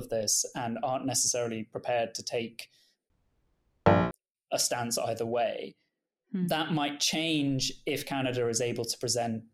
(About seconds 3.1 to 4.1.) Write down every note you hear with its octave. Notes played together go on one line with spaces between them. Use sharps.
A#1 G2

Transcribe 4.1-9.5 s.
a stance either way. Hmm. That might change if Canada is able to present